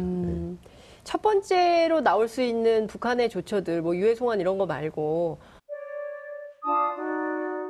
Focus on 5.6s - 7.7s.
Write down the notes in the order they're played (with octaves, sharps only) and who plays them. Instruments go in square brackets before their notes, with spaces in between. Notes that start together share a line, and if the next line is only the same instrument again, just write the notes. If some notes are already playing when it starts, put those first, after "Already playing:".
[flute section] C#5 D5
D4 F4 A5 D#6
D#4 F#4 D5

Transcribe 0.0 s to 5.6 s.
음, 네. 첫 번째로 나올 수 있는 북한의 조처들, 뭐 유해 송환 이런 거 말고